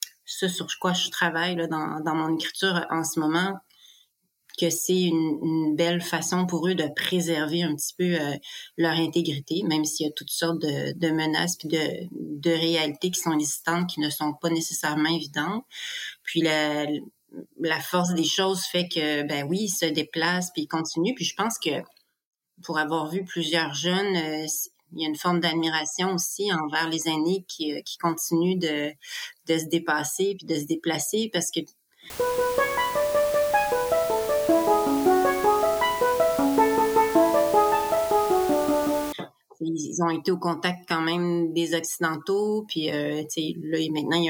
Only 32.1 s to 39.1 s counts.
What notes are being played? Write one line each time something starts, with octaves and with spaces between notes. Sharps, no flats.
B4
B4
C#5
B5
D5
D5
D5
G#5
B4
E5
A4
D5
E4
G#4
C#4
F#4
C#5
G#4
E5
B5
B4
E5
C#4
A4
A4
A4
E4
D5
G#4
A5
E5
G#4
F#4
D4
D4
D4